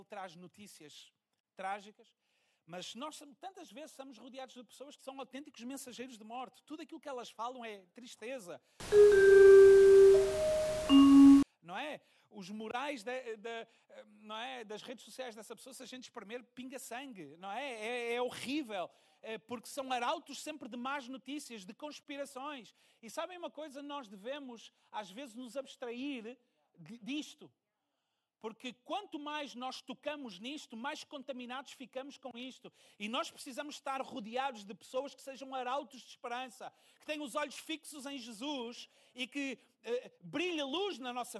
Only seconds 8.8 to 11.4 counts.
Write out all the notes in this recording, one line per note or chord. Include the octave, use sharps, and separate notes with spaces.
G#4
G4
D#5
C#4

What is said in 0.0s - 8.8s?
ele traz notícias trágicas, mas nós tantas vezes somos rodeados de pessoas que são autênticos mensageiros de morte. Tudo aquilo que elas falam é tristeza,